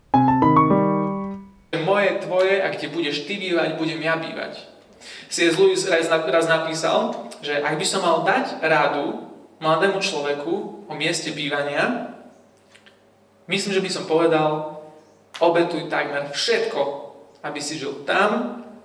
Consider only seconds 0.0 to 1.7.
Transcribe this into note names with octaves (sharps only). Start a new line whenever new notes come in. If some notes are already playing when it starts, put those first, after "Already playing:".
C3 G#5
A5
D#3 B5
C#6
G3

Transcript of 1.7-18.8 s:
je moje, tvoje a kde budeš ty bývať, budem ja bývať. C.S. Lewis raz, raz napísal, že ak by som mal dať rádu mladému človeku o mieste bývania, myslím, že by som povedal, obetuj takmer všetko, aby si žil tam,